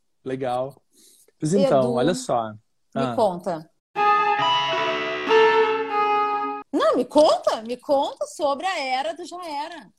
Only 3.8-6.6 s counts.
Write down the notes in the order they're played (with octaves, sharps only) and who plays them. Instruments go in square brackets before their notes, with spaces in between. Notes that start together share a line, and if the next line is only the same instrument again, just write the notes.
[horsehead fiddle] G#4 A5
[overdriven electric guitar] C#3 B5 [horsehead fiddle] E5
[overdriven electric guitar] F#4 A4
[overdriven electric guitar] C#4 A#5 [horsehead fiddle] A4
[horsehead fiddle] G#4